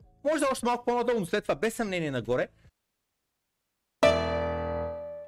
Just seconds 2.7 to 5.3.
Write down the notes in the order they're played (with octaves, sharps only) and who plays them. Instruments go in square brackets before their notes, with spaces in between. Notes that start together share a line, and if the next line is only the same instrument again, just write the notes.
[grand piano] E1 [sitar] D5 [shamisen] E5